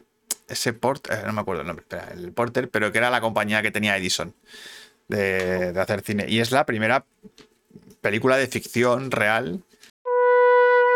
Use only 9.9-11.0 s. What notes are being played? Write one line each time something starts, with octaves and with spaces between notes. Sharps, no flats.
B4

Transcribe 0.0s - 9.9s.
Ese Porter. No me acuerdo el nombre. el Porter, pero que era la compañía que tenía Edison de, hacer cine. Y es la primera película de ficción real